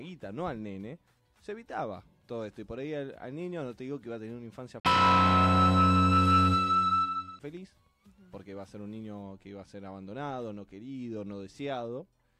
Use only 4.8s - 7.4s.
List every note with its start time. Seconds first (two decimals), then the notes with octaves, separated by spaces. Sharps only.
4.86 F#2 C5 B5 E6